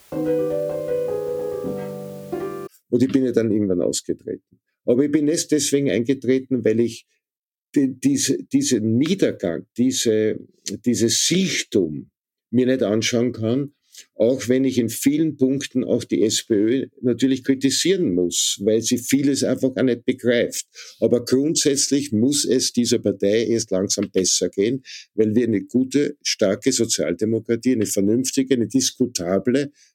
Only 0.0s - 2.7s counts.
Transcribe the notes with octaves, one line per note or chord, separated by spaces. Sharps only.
D#3 B3 C5
B4
G4
D5
C5
B4
G#4
B4
G#4
G4
D3 G3 B3
F4
G4